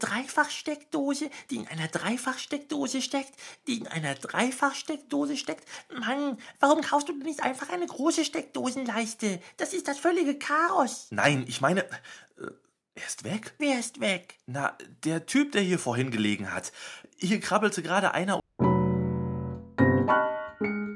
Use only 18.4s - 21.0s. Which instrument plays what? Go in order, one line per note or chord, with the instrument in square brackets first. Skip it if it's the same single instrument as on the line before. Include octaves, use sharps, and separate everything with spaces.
[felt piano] F1 F#3 B5
G1 C3 C4 B5 A#6
D#5 A5 B5 C#6 F6 F#6
G#3 C#7